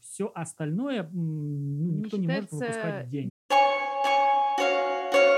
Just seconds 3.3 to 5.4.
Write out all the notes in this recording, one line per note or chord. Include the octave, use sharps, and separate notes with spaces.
C#5 G#5 C#6
C#5 G#5 C#6
F#4 C#5 F5
F#4 C#5 F5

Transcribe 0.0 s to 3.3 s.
Все остальное ну, Не никто не может считается выпускать деньги.